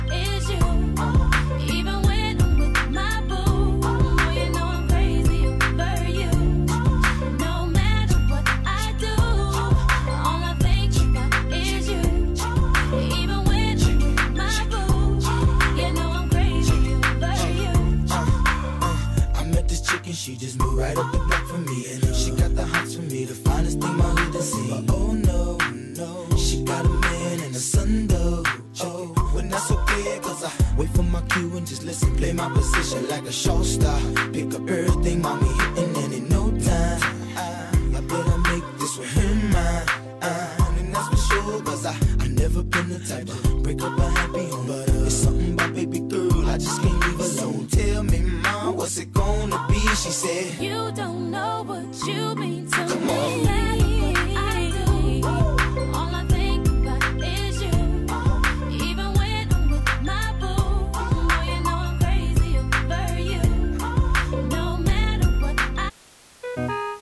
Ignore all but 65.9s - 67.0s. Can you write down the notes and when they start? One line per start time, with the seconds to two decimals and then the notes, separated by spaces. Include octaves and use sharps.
66.43 B4
66.56 E2 B2 B3 D#4
66.68 G#4 A#5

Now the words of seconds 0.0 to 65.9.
The my hood. But oh no, no, she got a man and a son though. Oh, when that's okay. cause I wait for my cue and just listen. Play my position like a show star. Pick up everything, mommy hitting, and in no time, I, I better make this one him mine. That's for sure, cause I, I never been the type to break up a happy home. But uh, it's something about baby girl, I just can't leave alone. Tell me, mom, what's it gonna be? She said, You don't know what you mean to Come me. on.